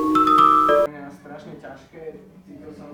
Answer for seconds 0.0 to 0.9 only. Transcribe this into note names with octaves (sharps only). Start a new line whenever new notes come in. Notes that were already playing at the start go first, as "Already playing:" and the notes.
Already playing: D#4 F#4 A#4 C#6
E6
D#6
D6 E6
F4 A4 D5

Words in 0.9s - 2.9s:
mňa strašne ťažké. Cítil som